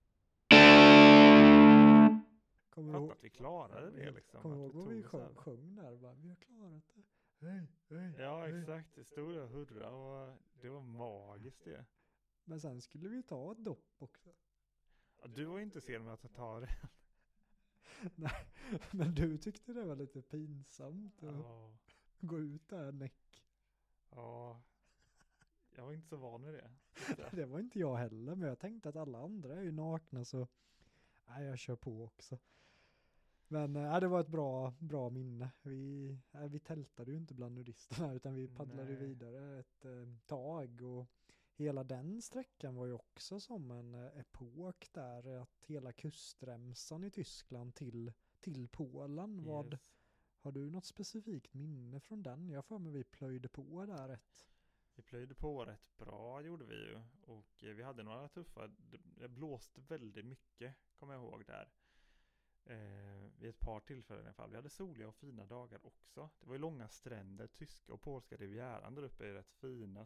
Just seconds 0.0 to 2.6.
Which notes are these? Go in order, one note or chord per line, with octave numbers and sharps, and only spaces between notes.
A3 D4